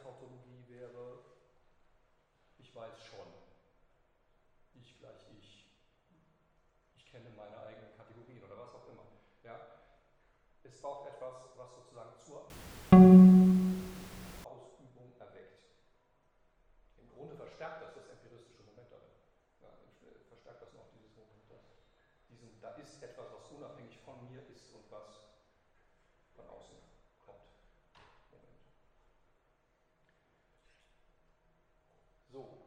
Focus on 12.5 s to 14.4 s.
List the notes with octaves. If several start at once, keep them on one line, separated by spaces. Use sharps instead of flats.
F#3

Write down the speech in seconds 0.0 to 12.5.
Tautologie wäre, ich weiß schon, ich gleich ich, ich kenne meine eigenen Kategorien oder was auch immer. Ja? Es braucht etwas, was sozusagen zur